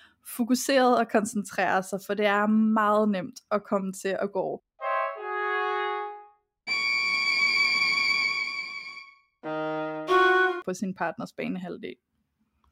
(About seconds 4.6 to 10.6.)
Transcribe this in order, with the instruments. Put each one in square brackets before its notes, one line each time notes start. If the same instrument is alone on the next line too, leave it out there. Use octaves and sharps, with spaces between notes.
[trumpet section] C5 C#5 D#5 E5 G5
F#4 G#4
[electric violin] C#6 D7
[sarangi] D#3
[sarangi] F4 [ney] F#4 [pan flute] C#6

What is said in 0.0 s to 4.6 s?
fokuseret og koncentrere sig, for det er meget nemt at komme til at gå over